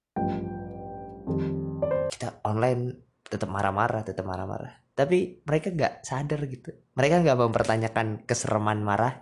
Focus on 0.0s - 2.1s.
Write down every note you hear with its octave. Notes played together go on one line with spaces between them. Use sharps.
A1 G2 F3 G5
F2 D#3 G3
D5
C5